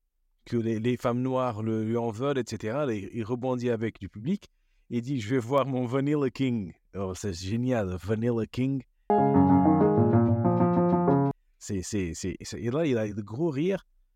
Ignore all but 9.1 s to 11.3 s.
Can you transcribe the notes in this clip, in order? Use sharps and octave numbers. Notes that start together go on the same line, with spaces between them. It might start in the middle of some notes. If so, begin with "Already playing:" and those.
Already playing: G#3 F5 G#5
C#3
F#2
F#2
D#3
G#3
A#2
A#2
A#2
F3
F3
F3
F3
C#3